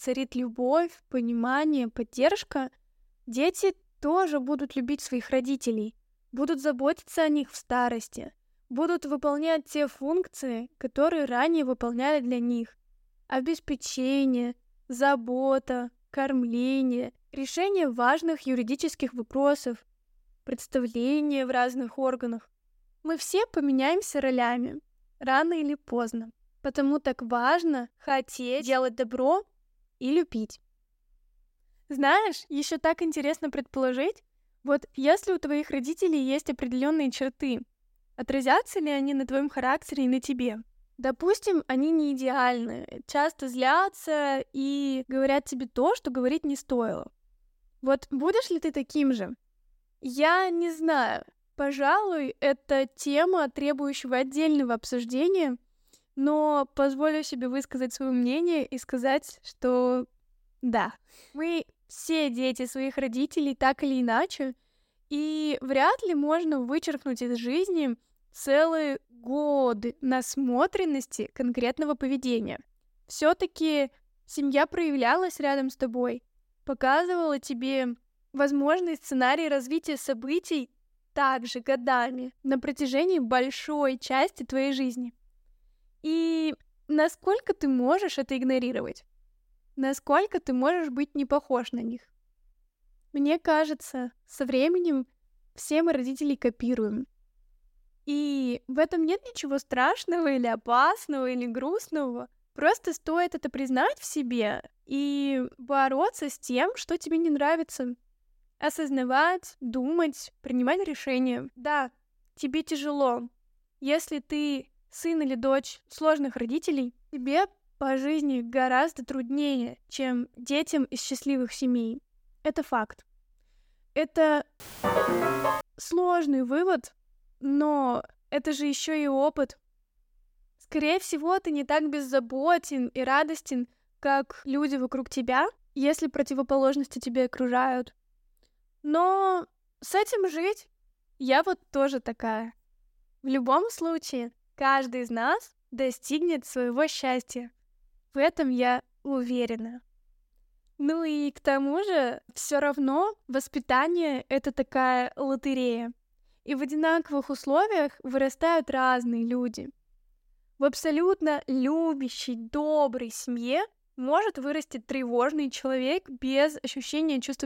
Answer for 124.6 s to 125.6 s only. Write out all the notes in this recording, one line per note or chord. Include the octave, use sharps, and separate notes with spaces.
B1 E2 F#3 B3 D5
G#4 B4 C#5 D#5
A#2 F3
C3 C#4 E5
C#5 D#5 A5 C6 C#6